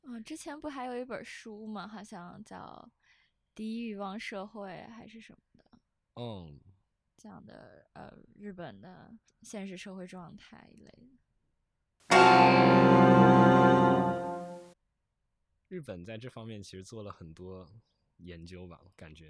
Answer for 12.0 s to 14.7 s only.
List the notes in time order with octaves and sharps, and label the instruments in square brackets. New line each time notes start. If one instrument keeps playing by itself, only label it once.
[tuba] C2 [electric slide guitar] F#2 A5 [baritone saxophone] F3 [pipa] G#3 F#4 F5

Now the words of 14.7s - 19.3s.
日本在这方面其实做了很多研究吧，我感觉。